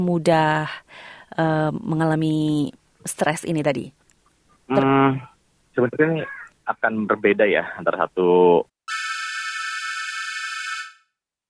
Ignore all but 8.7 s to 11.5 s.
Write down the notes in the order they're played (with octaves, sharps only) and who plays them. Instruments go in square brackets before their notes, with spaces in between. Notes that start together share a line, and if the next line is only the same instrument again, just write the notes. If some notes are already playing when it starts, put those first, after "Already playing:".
[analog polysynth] E6 F#6 G6 A6 C#7 D#7